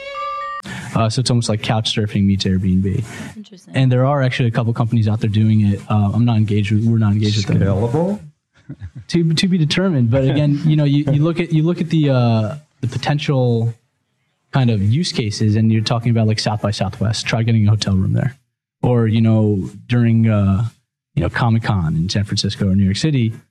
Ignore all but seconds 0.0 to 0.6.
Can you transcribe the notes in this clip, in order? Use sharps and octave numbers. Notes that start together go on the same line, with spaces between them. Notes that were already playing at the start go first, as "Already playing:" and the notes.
Already playing: C#5
D6
A#6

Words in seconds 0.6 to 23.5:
Uh, so it's almost like couch surfing meets Airbnb. Interesting. And there are actually a couple companies out there doing it. Uh, I'm not engaged with. We're not engaged with them. Available. to to be determined. But again, you know, you, you look at you look at the uh, the potential kind of use cases, and you're talking about like South by Southwest. Try getting a hotel room there, or you know, during uh, you know, Comic Con in San Francisco or New York City,